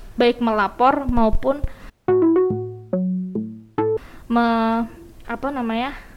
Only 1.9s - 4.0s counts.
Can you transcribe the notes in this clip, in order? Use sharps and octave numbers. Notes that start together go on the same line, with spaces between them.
A2 F#4
E4
F#4
A2
F#3
A2
A2 A4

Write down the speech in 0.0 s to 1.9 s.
baik melapor maupun